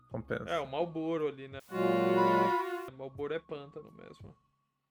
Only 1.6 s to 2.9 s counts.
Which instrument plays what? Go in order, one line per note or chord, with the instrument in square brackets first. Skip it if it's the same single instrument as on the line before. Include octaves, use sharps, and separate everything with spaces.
[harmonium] A#2 F#3 G#3 [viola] F4 F#4
[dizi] B5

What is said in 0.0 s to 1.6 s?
Compensa. É, o Malboro ali, né?